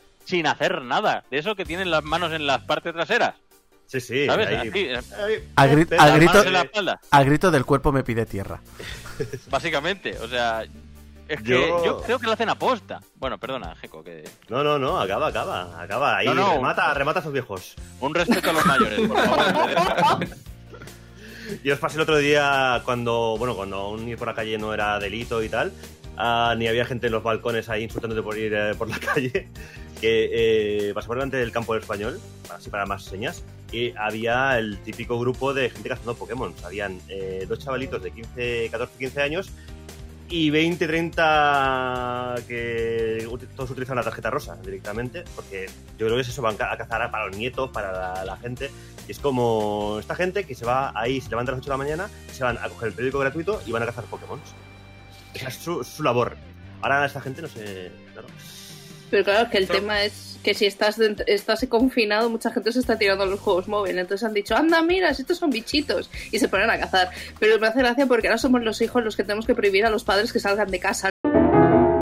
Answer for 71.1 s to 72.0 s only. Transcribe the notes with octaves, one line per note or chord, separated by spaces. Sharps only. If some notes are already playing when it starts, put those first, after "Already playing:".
D4
E2 E4
F4
C3 E3 G#4
F4
E2 E4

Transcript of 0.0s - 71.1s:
sin hacer nada. De eso que tienen las manos en las partes traseras. Sí, sí. ¿Sabes? ahí- Así, eh, ahí- A, gri- grito, a grito del cuerpo me pide tierra. Básicamente, o sea, es que Yo- yo, creo que lo hacen aposta. Bueno, perdona, Jeco, que No, no, no, acaba, acaba, acaba. Ahí, No, no. remata, remata a esos viejos. un respeto a los mayores, por favor. Yo os pasé el otro día cuando, bueno, cuando aún ir por la calle no era delito y tal, ah, ni había gente en los balcones ahí insultándote por ir eh, por la calle, que eh, pasé por delante del campo del español, así para más señas, y había el típico grupo de gente cazando Pokémon. Habían eh, dos chavalitos de 15, 14, 15 años y 20, 30 que todos utilizan la tarjeta rosa directamente, porque yo creo que es eso, van a cazar para los nietos, para la, la gente, y es como esta gente que se va ahí, se levanta a las 8 de la mañana, se van a coger el periódico gratuito y van a cazar Pokémon. Esa es su, su labor. Ahora esta gente no sé... Claro. Pero claro, que el tema es que si estás dent- estás confinado, mucha gente se está tirando a los juegos móviles. Entonces han dicho, anda, mira, estos son bichitos. Y se ponen a cazar. Pero me hace gracia porque ahora somos los hijos los que tenemos que prohibir a los padres que salgan de casa.